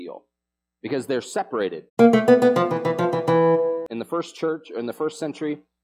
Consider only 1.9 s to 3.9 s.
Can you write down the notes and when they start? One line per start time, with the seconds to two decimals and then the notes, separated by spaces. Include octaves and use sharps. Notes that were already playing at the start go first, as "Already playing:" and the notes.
1.99 A#3
2.13 A3
2.28 B3
2.42 B3
2.56 F3
2.71 E3
2.85 E3
2.99 F3
3.13 E3
3.28 E3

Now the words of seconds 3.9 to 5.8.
In the first church, in the first century,